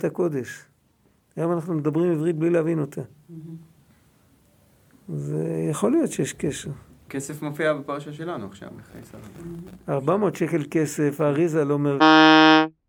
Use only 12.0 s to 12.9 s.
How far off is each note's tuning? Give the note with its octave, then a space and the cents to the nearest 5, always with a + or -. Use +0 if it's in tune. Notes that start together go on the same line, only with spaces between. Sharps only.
D#3 +15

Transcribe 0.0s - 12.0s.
הקודש. היום אנחנו מדברים עברית בלי להבין אותה. זה יכול להיות שיש קשר. כסף מופיע בפרשה שלנו עכשיו, בחיי שרה. 400 שקל כסף, האריזל אומר